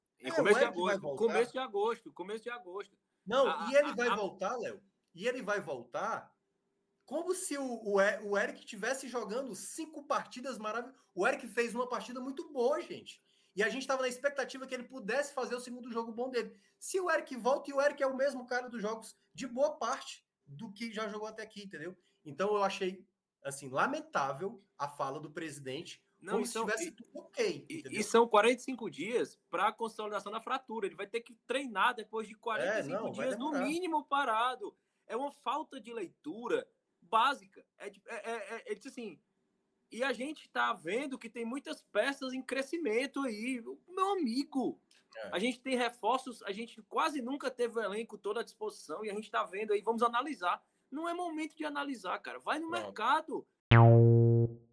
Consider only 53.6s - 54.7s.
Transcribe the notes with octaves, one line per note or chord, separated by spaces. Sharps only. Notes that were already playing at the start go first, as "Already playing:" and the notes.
A#2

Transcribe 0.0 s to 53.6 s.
É, começo de agosto, começo de agosto, começo de agosto. Não, a, e ele a, vai a, voltar, Léo. E ele vai voltar como se o, o, Eric tivesse jogando cinco partidas maravilhosas. O Eric fez uma partida muito boa, gente. E a gente estava na expectativa que ele pudesse fazer o segundo jogo bom dele. Se o Eric volta, e o Eric é o mesmo cara dos jogos de boa parte do que já jogou até aqui, entendeu? Então eu achei assim lamentável a fala do presidente, não, como se são, tivesse tudo ok. Entendeu? E são 45 dias para a consolidação da fratura. Ele vai ter que treinar depois de 45 é, não, dias, no mínimo, parado. É uma falta de leitura básica. É, é, é, é, disse assim, e a gente está vendo que tem muitas peças em crescimento aí. Meu amigo, é. a gente tem reforços, a gente quase nunca teve o elenco todo à disposição e a gente está vendo aí, vamos analisar. Não é momento de analisar, cara. Vai no não. mercado.